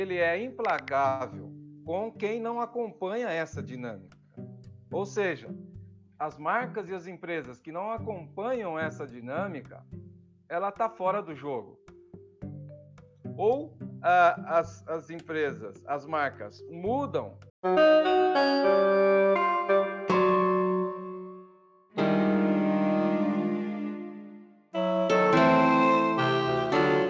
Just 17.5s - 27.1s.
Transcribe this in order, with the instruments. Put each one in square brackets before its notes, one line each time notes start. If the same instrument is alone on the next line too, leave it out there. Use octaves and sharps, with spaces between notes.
[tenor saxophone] F#3
D#4
F#4
C#4
G3
F4
G3
[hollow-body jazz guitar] F#3 [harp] D5 C6 C#6
[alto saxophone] D#3 [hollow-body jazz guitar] G3 E4 G#4 [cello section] G#3 D4 F4
[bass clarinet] F#3 [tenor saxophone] E4
[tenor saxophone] D#3 [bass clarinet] F#3 [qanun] A4
[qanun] E3 A3 [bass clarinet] C4 [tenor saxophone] C5
[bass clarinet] C3 [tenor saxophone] G4
[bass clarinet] D2
[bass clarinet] D3 [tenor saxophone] F#3 [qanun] D4 F4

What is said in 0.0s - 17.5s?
ele é implacável com quem não acompanha essa dinâmica. Ou seja, as marcas e as empresas que não acompanham essa dinâmica, ela está fora do jogo. Ou ah, as, as empresas, as marcas mudam,